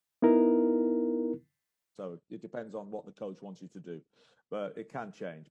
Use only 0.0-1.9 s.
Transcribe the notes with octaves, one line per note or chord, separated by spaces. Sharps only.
B3 D#4 E4 A#4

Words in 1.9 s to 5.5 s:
So it depends on what the coach wants you to do, but it can change.